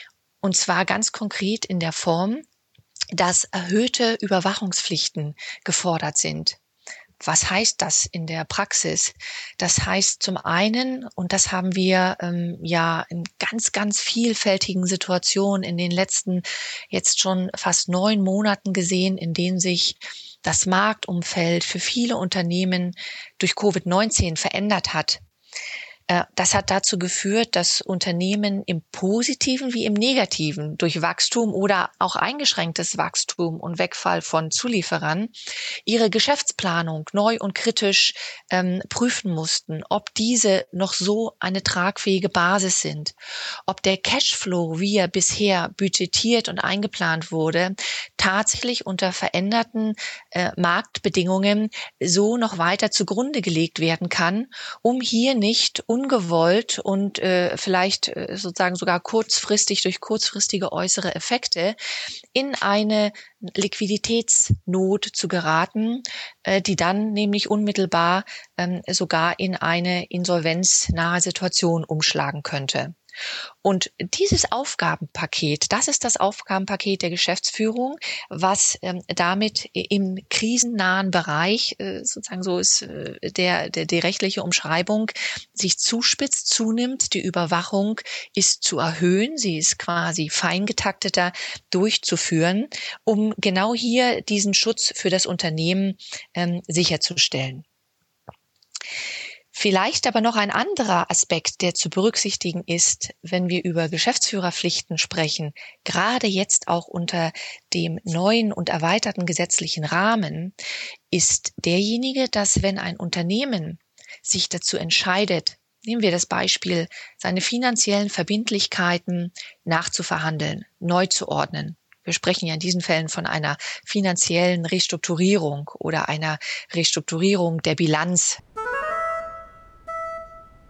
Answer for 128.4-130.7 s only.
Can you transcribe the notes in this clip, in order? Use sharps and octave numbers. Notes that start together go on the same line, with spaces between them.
A4
B4
C#5
D#5
E5
E5